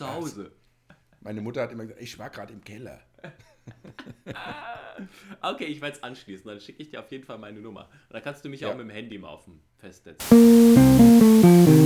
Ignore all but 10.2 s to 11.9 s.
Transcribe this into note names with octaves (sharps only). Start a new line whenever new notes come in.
A#3
C2 C3 C4
A#3
A3
F3
C3 D#3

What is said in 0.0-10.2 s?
zu Hause. Meine Mutter hat immer gesagt, ich war gerade im Keller. Okay, ich werde es anschließen. Dann schicke ich dir auf jeden Fall meine Nummer. Und dann kannst du mich Ja. auch mit dem Handy mal auf dem Festnetz